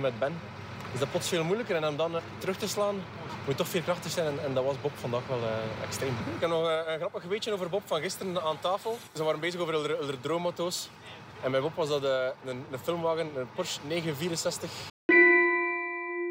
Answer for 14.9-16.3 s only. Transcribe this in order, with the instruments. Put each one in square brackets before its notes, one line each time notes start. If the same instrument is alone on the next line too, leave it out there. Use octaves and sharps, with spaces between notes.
[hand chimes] F4 B6 D7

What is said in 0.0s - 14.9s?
met Ben, is dat plots veel moeilijker. En om dan terug te slaan, moet toch veel krachtig zijn. En, en, dat was Bob vandaag wel uh, extreem. Ik heb nog uh, een grappig weetje over Bob van gisteren aan tafel. Ze waren bezig over de droomauto's. En bij Bob was dat uh, een, een, filmwagen, een Porsche 964.